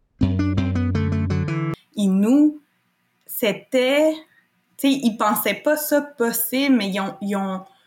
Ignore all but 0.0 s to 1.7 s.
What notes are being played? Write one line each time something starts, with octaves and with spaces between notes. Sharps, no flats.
F#2 C4
D4
F#2 C4
B3
D3 A3
A3
D3 F#3
E3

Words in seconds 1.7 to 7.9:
Inuits, c'était, tu sais, ils pensaient pas ça possible, mais ils ont, ils ont